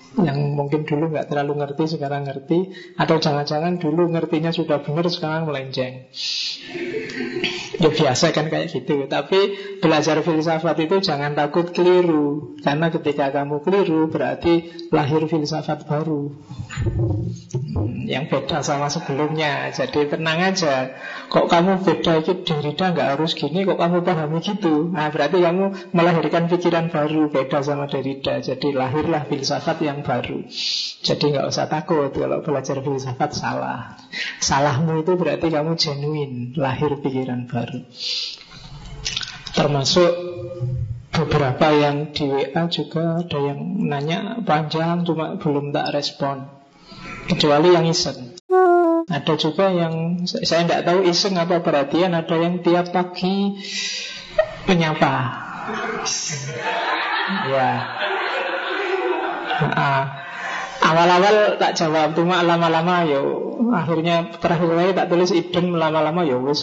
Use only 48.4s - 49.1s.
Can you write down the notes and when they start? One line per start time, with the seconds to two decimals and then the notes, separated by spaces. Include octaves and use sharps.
48.50 F#4
48.66 F4
48.84 E4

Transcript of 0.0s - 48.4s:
Yang mungkin dulu nggak terlalu ngerti Sekarang ngerti Atau jangan-jangan dulu ngertinya sudah benar Sekarang melenceng Ya biasa kan kayak gitu. Tapi belajar filsafat itu jangan takut keliru. Karena ketika kamu keliru Berarti lahir filsafat baru. Yang beda sama sebelumnya. Jadi tenang aja. Kok kamu beda itu Derrida nggak harus gini Kok kamu pahami gitu? Nah berarti kamu melahirkan pikiran baru Beda sama Derrida Jadi lahirlah filsafat yang baru. Jadi nggak usah takut Kalau belajar filsafat salah. Salahmu itu berarti kamu genuine Lahir pikiran baru baru Termasuk beberapa yang di WA juga ada yang nanya panjang cuma belum tak respon. Kecuali yang iseng.